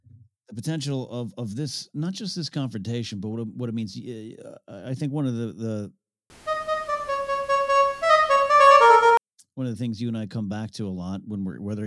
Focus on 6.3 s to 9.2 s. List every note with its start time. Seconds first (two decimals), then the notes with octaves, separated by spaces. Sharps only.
6.47 D#5
6.68 D#5
6.88 D5
7.08 C#5
7.28 C#5
7.49 C#5
7.69 C#5
8.02 E5
8.09 D#5
8.30 C#5
8.50 D5
8.60 C#5
8.70 D5
8.81 A#4
8.89 A4
9.02 A#4